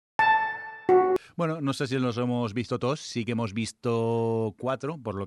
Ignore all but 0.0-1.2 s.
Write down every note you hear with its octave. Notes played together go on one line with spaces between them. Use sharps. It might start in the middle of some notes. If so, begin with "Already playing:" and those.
A5
F#4